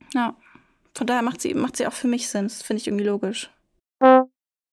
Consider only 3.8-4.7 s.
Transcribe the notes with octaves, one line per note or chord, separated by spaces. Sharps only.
C4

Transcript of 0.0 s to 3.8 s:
Ja. Von daher macht sie, macht sie auch für mich Sinn. Das finde ich irgendwie logisch.